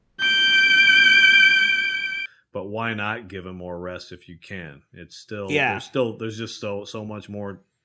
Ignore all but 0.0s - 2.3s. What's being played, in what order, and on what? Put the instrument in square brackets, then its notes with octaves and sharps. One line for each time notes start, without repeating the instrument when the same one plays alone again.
[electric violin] G6 D7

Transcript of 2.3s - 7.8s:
But why not give him more rest if you can? It's still yeah. There's still there's just so so much more